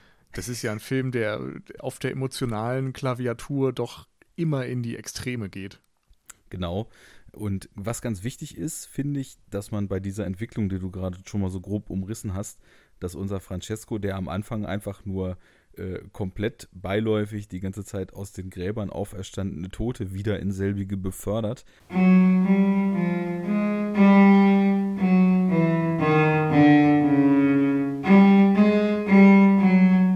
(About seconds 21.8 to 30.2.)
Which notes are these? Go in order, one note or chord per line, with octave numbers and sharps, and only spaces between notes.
F#3
G3
F3
G#3
G3
F#3
E3
D#3
D3
C#3
G3
G#3
G3
F#3